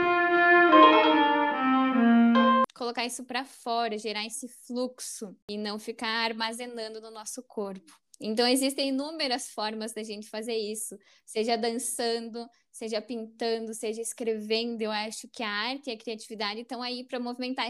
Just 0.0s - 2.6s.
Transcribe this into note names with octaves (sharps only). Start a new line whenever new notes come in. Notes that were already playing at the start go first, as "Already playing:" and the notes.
Already playing: F4
F4
D#4 C5
A#4
A4
A#4
D4
C4
A#3
C5